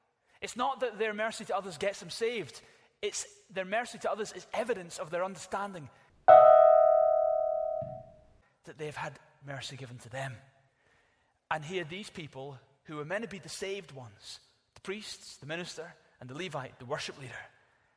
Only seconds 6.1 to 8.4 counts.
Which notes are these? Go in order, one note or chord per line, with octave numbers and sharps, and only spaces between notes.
D#5 E5 F#5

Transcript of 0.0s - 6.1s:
It's not that their mercy to others gets them saved. It's their mercy to others is evidence of their understanding